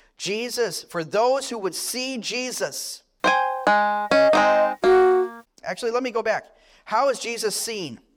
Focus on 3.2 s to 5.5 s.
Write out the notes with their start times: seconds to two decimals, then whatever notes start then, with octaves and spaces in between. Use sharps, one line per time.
3.24 C5 G5 G#5
3.67 G#3
4.11 C#4 D#5
4.33 G#3 C4 D#4
4.84 A#3 F#4